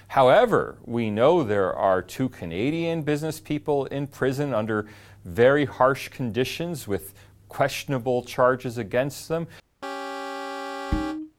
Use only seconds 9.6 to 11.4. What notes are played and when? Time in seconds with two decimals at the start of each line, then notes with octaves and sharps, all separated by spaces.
9.82 C#4 G4
10.92 D#4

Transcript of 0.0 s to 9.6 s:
However, we know there are two Canadian business people in prison under very harsh conditions with questionable charges against them.